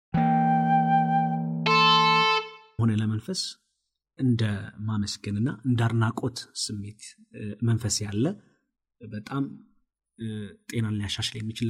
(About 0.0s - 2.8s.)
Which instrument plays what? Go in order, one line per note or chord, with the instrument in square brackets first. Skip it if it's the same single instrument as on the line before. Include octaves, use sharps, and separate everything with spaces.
[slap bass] E3 A#3 [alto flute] G5
[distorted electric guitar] A4 [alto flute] C6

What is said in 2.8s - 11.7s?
ሆነ ለመንፈስ እንደ ማመስገንና እንደ አድናቆት ስሜት መንፈስ ያለ በጣም ጤናን ሊያሻሽል የሚችል